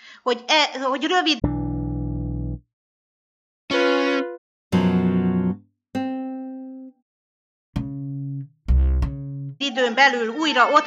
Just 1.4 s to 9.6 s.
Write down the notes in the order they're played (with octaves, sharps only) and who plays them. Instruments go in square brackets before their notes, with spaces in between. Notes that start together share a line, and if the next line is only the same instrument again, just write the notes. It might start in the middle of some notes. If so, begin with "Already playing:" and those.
[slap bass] B1 E3 D4
[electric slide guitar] C#4 [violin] F4 B4
[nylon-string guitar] F#2 B2 F3 F#3
C4
[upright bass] C#3
C2
C#3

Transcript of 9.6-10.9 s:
időn belül újra ott